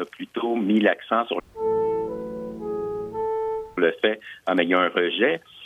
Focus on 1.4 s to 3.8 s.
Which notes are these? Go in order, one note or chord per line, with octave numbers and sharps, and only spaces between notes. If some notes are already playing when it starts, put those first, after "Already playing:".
A1 A2 F#3 A4
B4
G#4
A4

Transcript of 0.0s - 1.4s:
plutôt mis l'accent sur